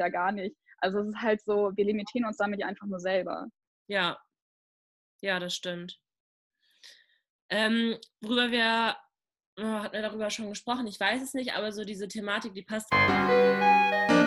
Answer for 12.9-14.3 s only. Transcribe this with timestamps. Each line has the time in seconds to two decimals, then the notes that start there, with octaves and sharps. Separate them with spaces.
12.92 G1 C6
13.08 G3 C#4 F#4
13.28 B4
13.61 G#5
13.92 D#5
14.09 F3 A#3 D4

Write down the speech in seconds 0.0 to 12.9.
ja gar nicht. Also es ist halt so, wir limitieren uns damit ja einfach nur selber. Ja, ja, das stimmt. Ähm, worüber wir, hatten wir darüber schon gesprochen, ich weiß es nicht, aber so diese Thematik, die passt